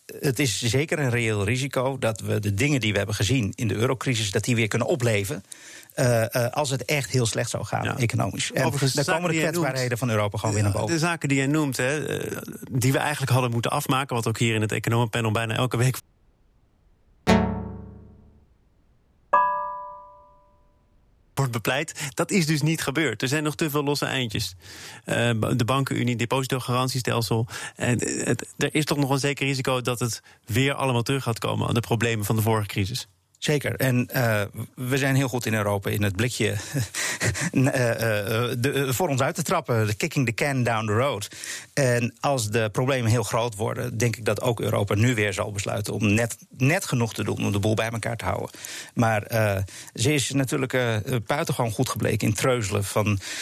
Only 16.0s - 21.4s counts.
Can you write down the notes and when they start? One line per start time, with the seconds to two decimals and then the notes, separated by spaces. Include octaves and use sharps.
17.27 D2 G#2 F#3 A3
19.33 D5 A#5 B5 D6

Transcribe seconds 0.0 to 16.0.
het is zeker een reëel risico dat we de dingen die we hebben gezien in de eurocrisis, dat die weer kunnen opleven. Uh, uh, als het echt heel slecht zou gaan, ja. economisch. En dan komen de kwetsbaarheden van Europa gewoon weer naar boven. De zaken die jij noemt, hè, die we eigenlijk hadden moeten afmaken, wat ook hier in het economenpanel bijna elke week